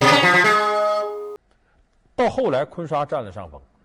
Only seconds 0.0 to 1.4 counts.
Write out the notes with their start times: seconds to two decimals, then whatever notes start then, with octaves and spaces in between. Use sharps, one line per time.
0.01 B2
0.12 C#4
0.23 F3
0.34 F3
0.44 G#3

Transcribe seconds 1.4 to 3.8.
到后来，坤沙占了上风，